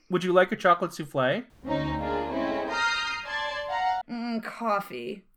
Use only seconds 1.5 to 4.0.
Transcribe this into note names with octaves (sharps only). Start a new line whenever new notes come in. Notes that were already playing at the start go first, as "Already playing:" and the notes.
D2 C4 C#4 D#4
A#3 D4 F4 G#4
G#3 A3 C4 C#4 E4
A#5 D#6 F6 G6 A#6 C7
D5 A5 C6 G#6
F5 F#5 A#5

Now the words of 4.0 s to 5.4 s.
Mm, coffee.